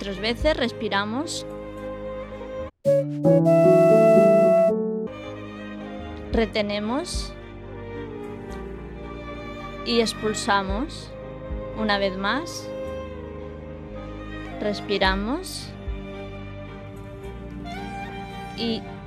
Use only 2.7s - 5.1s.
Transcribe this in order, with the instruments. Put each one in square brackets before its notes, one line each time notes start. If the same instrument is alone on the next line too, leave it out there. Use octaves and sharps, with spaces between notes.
[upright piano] D3 D4 [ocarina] C#5
[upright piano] E3 E4 [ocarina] C#5
[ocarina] E5
[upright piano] F#3 F#4
A3 A4
G3 G4
F#3 F#4
A3 A4